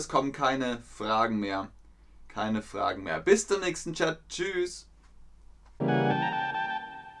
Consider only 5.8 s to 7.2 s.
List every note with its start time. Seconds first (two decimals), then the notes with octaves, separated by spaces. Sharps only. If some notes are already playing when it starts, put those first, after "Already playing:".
Already playing: C#3 E3 G3 A#3
5.88 F#5 G#5
6.10 G5 A5
6.22 A#5
6.32 G5 A5
6.54 G5 A5
6.70 A5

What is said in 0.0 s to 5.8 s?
es kommen keine Fragen mehr. Keine Fragen mehr. Bis zum nächsten Chat. Tschüss.